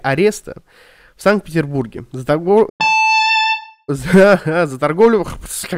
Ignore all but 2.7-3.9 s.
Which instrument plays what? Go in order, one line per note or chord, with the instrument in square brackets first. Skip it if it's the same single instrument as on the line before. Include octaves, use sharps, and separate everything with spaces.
[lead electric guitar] A5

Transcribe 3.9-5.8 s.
за, за торговлю,